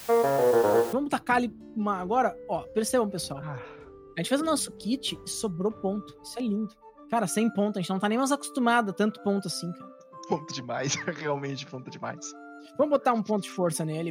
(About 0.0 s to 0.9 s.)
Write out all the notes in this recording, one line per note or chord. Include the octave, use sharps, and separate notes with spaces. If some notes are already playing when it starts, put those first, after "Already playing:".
A#3
C#3
B2
A#2
G#2
A#2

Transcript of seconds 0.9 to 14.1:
Vamos tacar ali uma... agora. Ó, percebam, pessoal. Ah, A gente fez o nosso kit e sobrou ponto. Isso é lindo. Cara, 100 pontos. A gente não tá nem mais acostumado a tanto ponto assim, cara. Ponto demais. Realmente ponto demais. Vamos botar um ponto de força nele.